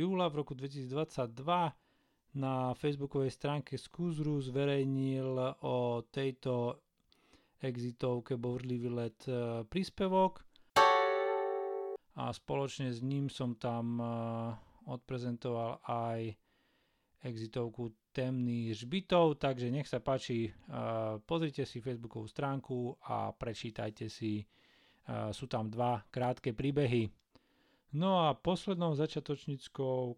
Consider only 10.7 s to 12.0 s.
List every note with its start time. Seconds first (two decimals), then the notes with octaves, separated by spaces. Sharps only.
10.76 F#4 G4 A4 C#5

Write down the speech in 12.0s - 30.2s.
a spoločne s ním som tam e, odprezentoval aj exitovku Temný žbitov, takže nech sa páči, pozrite si facebookovú stránku a prečítajte si, sú tam dva krátke príbehy. No a poslednou začiatočníckou